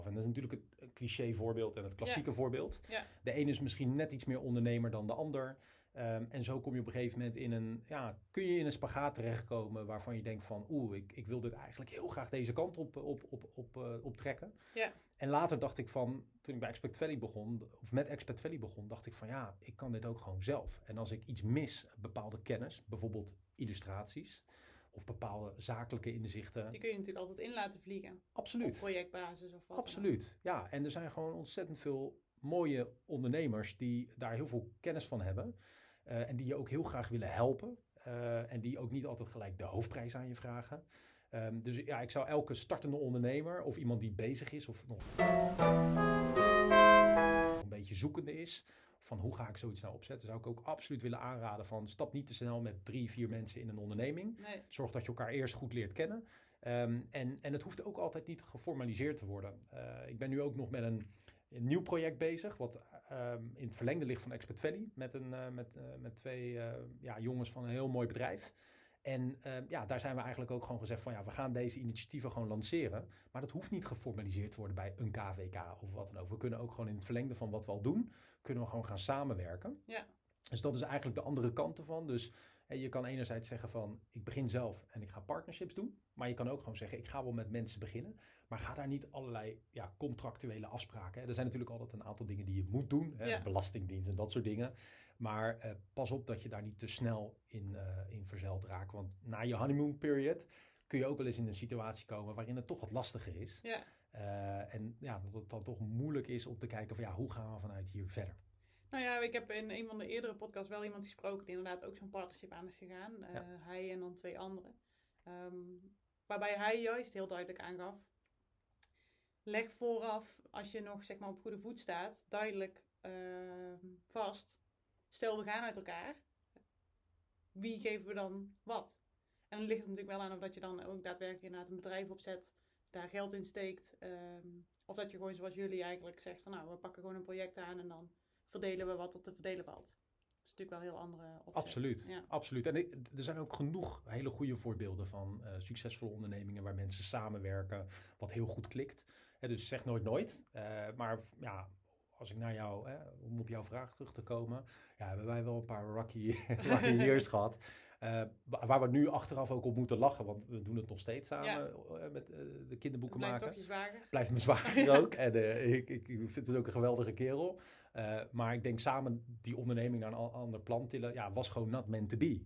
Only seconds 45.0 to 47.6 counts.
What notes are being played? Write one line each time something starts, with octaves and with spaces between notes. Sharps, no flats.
F3 F#3 E5
E3 B3 D5
C3 G#4
G#3 F#4 D#5
E4 C5
E3 G#5